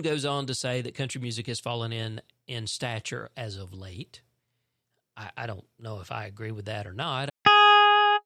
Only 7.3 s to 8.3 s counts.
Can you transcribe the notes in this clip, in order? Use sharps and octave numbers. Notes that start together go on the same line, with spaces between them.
G#4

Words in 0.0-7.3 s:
goes on to say that country music has fallen in in stature as of late. I, I don't know if I agree with that or not.